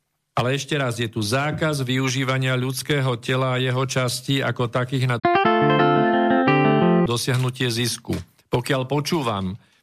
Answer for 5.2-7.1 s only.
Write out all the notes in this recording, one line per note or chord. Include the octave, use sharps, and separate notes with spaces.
F4
G4
A3 F4 A4
D3
C5
C4 F4 A4
A3
C4
C4
D3 G4
A3
F3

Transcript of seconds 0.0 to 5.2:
Ale ešte raz, je tu zákaz využívania ľudského tela a jeho časti ako takých na